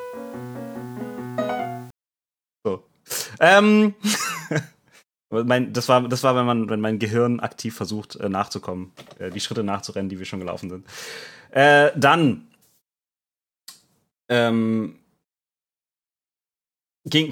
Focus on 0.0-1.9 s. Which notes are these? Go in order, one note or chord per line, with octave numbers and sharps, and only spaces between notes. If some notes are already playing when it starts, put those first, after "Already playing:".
Already playing: B4
A#3 C#4
B2
A#3 C#4
B2
G#3 B3
B2
G#3 B3 D#5
F#5
B2 F5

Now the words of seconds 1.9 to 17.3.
So. Ähm. mein, das, war, das war, wenn man, wenn mein Gehirn aktiv versucht, äh, nachzukommen, äh, die Schritte nachzurennen, die wir schon gelaufen sind. Äh, dann ähm, ging,